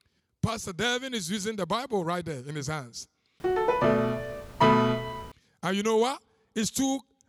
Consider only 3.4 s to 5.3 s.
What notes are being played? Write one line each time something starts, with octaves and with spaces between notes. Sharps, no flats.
F#4
A4
B4
B2 A3 D5
B2 A3 B5